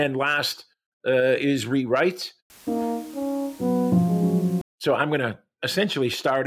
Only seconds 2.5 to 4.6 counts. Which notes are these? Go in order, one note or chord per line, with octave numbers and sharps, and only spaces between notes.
A#3 D#4
C#4
F#3 B3
F3
G#3
F#3